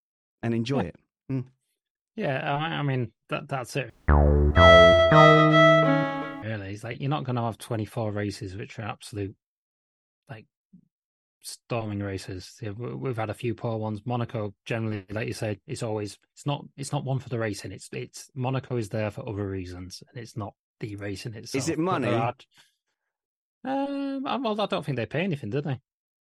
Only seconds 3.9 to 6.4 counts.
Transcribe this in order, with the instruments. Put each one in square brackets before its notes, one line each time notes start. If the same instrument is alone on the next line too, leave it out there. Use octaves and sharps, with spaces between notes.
[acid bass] D2
[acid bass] F2 [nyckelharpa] E5
[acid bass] D#3 [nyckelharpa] D#5 E5
[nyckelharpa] E5
C#4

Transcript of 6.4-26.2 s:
Really, it's like you're not going to have 24 races which are absolute like storming races. We've had a few poor ones. Monaco, generally, like you said, it's always it's not it's not one for the racing. It's it's Monaco is there for other reasons, and it's not the racing itself. Is it money? Um, well, I don't think they pay anything, do they?